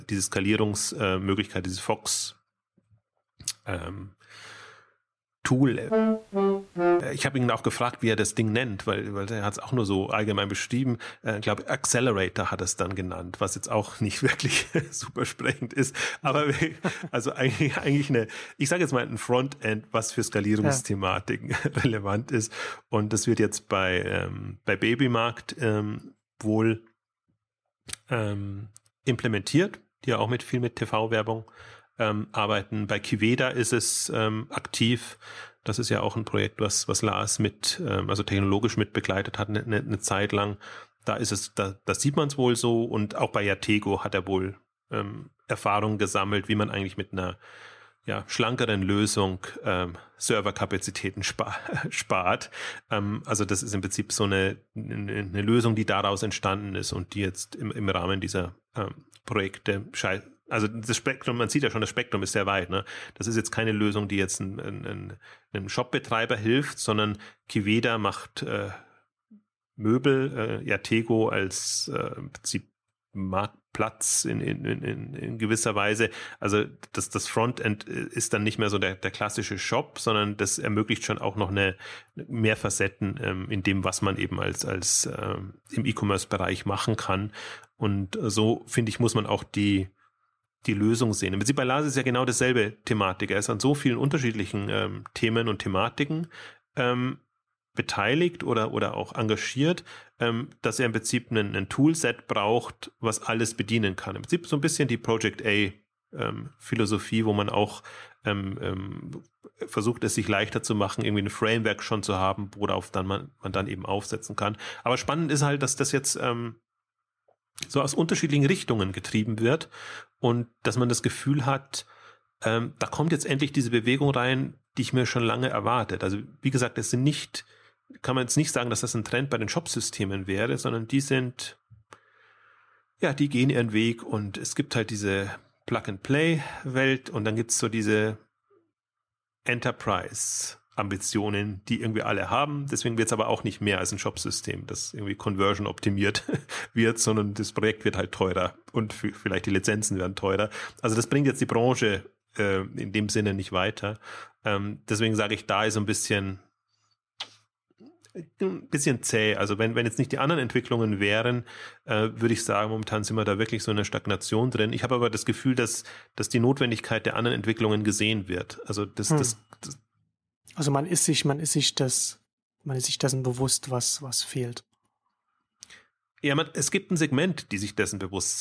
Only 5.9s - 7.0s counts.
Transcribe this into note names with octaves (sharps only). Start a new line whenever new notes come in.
A3
G3
F3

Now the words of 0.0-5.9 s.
diese Skalierungsmöglichkeit, äh, diese Fox ähm, Tool.